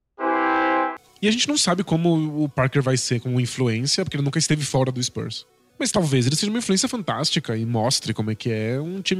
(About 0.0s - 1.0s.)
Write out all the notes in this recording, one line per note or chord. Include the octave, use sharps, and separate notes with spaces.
C4 E4 G4 B4 C5 G#5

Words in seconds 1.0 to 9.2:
E a gente não sabe como o Parker vai ser como influência, porque ele nunca esteve fora do Spurs. Mas talvez ele seja uma influência fantástica e mostre como é que é um time